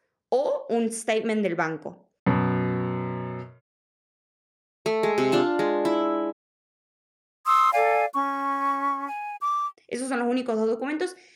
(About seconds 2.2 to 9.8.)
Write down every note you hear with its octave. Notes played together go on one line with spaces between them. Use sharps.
F#2 B2
A3
G#3
C3
D4 F4 A5
G#3
E4
C6 D#6 E6
A4 D5 F5 G#5
C#4 C#6
G#5
D6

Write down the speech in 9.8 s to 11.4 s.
Esos son los únicos dos documentos